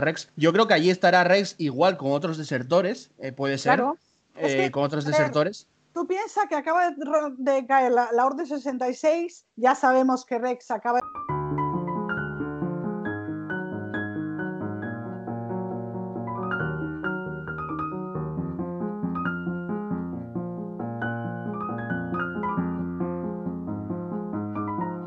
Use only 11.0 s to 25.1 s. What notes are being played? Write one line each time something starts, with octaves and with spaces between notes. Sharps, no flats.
D#6
D6
D2 B5
D3
B5
F3
B5
G#3
F6
D2 F#6
D3
F3
G#3
G#2 G#6
D#3
F#3 F#6
G#2
G#2 G#6
D#3
F#3 F#6
G#2
A#2 G#6
F#3
A#2
F#3
A#2
F#3
A#2
B5
F#3 D6
D#6
F6
D#2 F#6
D#3
F#3 F6
D#2
D#2 F6
D#6
D#3 D6
D#6
F#3
D#2
F2
F3
G#3
F2
D#6
F2 F6
F3
G#3
F2
A#2
F3
G#3
A#2
A#2 F#6
F3
G#3
D6
D#6
A#2
G#6
F2 F#6
F3 D#6
F6
G#3
B5
D6
F2
F2
F3
G#3
F2
G#2
F3
G#3
G#2
G#2 D6
B5
F3 A#5